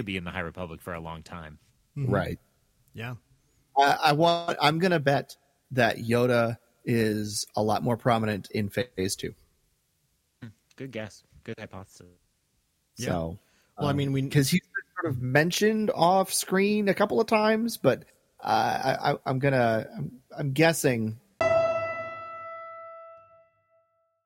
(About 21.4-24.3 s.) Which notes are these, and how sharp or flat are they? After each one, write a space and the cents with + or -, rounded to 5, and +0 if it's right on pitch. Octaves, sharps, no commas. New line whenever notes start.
E5 +0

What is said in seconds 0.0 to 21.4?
could be in the High Republic for a long time. Mm-hmm. Right. Yeah. I, I want. I'm going to bet that Yoda is a lot more prominent in Phase Two. Hmm. Good guess. Good hypothesis. Yeah. So, well, um, I mean, we because he's sort of mentioned off screen a couple of times, but uh, I, am gonna, I'm, I'm guessing